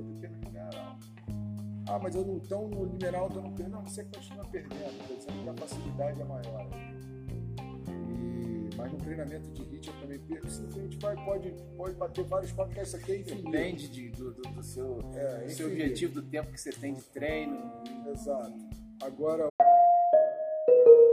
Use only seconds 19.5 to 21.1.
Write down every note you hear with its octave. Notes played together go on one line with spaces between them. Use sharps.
F5
D#5
B4
A#4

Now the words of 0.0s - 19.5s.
do que no limiar alto. Ah, mas eu não estou no limiar alto, eu não perdo. Não, você continua perdendo, estou dizendo que a facilidade é maior. Mas no treinamento de HIIT eu também perco. Sim, a gente vai, pode, pode bater vários papos, isso aqui é infinito. Depende de, do, do, do, seu, é, do seu objetivo, do tempo que você tem de treino. Exato. Agora,